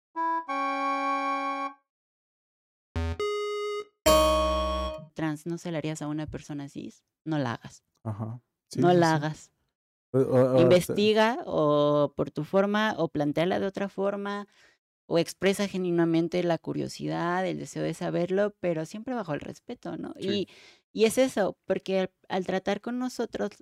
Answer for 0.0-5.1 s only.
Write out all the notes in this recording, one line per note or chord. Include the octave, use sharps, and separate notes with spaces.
E4
C#4 G5 C#6
E2
G#4
C2 D#4 C#5 C#6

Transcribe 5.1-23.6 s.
trans no se la harías a una persona cis, no la hagas. Ajá. Sí, no sí, la hagas. O- o- o hasta- Investiga o por tu forma o planteala de otra forma o expresa genuinamente la curiosidad, el deseo de saberlo, pero siempre bajo el respeto, ¿no? Sí. Y, y es eso, porque al, al tratar con nosotros